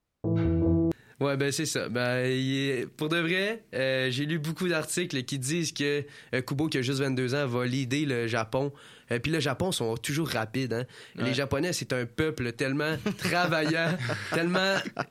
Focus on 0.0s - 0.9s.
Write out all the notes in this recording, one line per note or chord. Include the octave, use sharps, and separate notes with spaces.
A2 E3
E2
F2
F2 E3